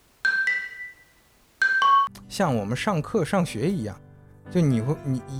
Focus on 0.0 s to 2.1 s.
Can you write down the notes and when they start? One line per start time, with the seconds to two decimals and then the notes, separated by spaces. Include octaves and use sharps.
0.25 G6
0.47 B6
1.62 G6
1.82 C#6